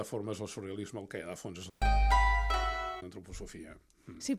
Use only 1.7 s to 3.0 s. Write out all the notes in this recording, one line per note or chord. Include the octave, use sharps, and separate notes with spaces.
G#1 D#5 G5
F5 B5
F#4 E5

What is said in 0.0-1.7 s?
de forma és el surrealisme, el que hi ha de fons és